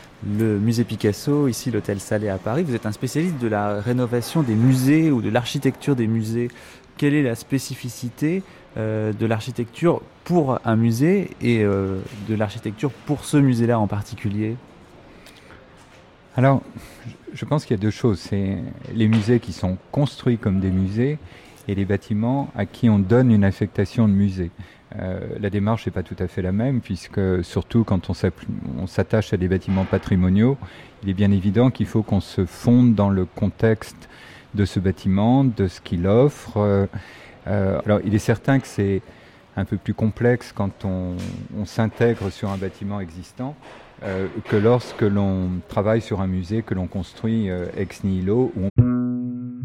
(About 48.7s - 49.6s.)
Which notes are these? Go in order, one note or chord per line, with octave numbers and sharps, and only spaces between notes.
B2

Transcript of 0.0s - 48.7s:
le musée Picasso, ici l'hôtel Salé à Paris. Vous êtes un spécialiste de la rénovation des musées ou de l'architecture des musées quelle est la spécificité euh, de l'architecture pour un musée et euh, de l'architecture pour ce musée-là en particulier Alors, je pense qu'il y a deux choses. C'est les musées qui sont construits comme des musées et les bâtiments à qui on donne une affectation de musée. Euh, la démarche n'est pas tout à fait la même, puisque surtout quand on s'attache à des bâtiments patrimoniaux, il est bien évident qu'il faut qu'on se fonde dans le contexte de ce bâtiment, de ce qu'il offre. Euh, alors, il est certain que c'est un peu plus complexe quand on, s'intègre sur un bâtiment existant euh, que lorsque l'on travaille sur un musée que l'on construit ex nihilo où on